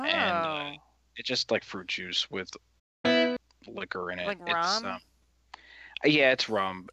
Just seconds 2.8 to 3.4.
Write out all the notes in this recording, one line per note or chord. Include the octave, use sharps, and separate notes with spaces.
B3 E4